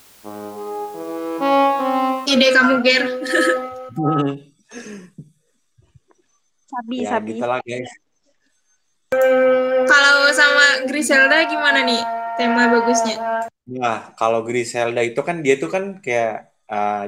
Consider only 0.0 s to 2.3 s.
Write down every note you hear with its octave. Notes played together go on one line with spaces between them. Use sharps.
G#2
G#4
E3
C#4
C4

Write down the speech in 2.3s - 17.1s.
ide kamu, Ger. Sabi, ya sabi. gitu lah guys. Kalau sama Griselda gimana nih tema bagusnya? Nah, kalau Griselda itu kan dia tuh kan kayak uh,